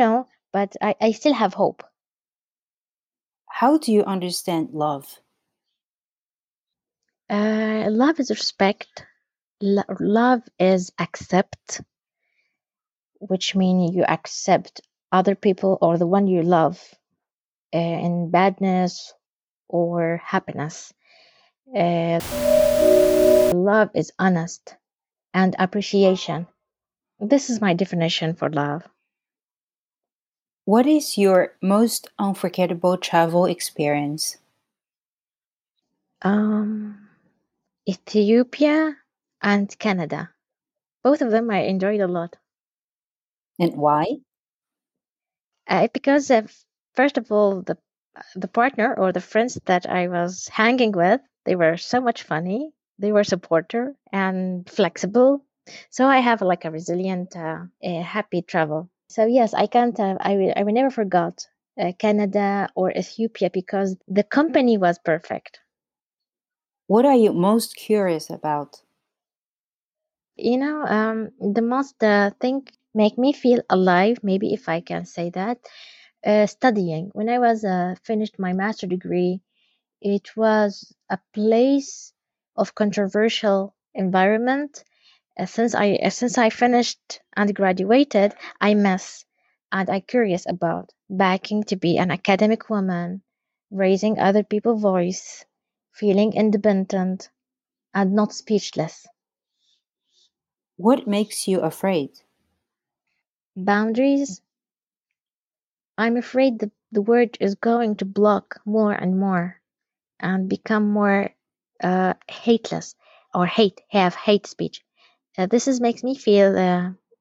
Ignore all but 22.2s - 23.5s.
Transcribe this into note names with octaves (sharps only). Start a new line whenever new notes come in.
B3 D5
D#5
D5
D#4 F#4
B3 D#5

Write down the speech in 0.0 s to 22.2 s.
know, but I, I still have hope. How do you understand love? Uh, love is respect. Lo- love is accept, which means you accept other people or the one you love uh, in badness or happiness. Uh,